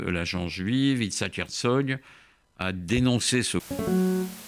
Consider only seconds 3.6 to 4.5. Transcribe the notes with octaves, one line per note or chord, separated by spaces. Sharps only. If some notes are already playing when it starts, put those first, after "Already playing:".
C#4
A3
F#3